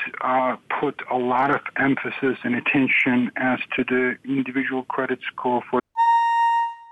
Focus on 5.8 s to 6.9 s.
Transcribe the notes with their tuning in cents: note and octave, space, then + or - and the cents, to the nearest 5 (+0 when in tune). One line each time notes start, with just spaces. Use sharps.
A#5 -5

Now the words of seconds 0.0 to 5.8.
uh, put a lot of emphasis and attention as to the individual credit score for